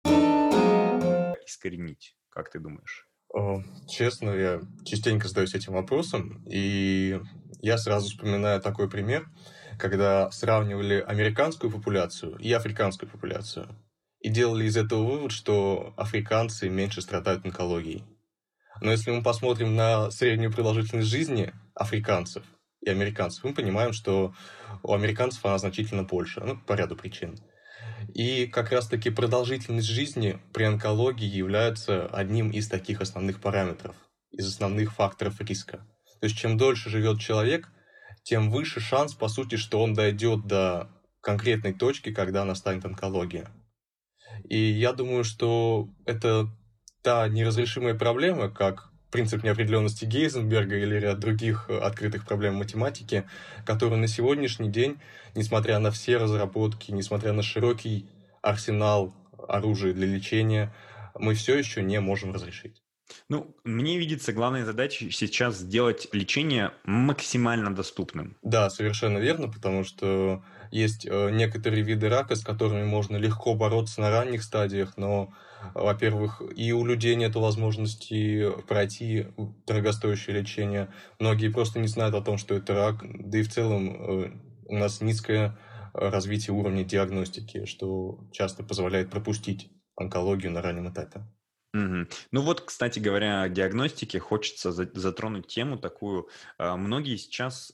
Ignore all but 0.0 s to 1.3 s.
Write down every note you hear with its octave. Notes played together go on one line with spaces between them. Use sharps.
D4 D#4 A4 B4
F3 F#3 G#3 A#3 B3 D#4
F3